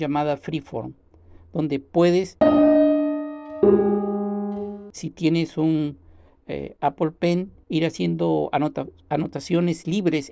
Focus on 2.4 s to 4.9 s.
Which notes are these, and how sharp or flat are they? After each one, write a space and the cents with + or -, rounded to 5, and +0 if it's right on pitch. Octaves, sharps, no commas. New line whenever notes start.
D4 +0 D#5 +0
G#3 -25 G4 +0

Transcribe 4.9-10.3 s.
si tienes un eh, Apple Pen, ir haciendo anotaciones libres